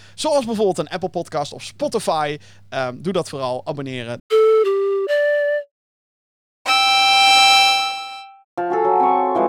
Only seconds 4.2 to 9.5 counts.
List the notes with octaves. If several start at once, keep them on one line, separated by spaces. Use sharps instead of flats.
A4
G4
D5
G5 E6
F3
F#4 G#4 A4
F#3
C4 C#6
E3 F3 G#3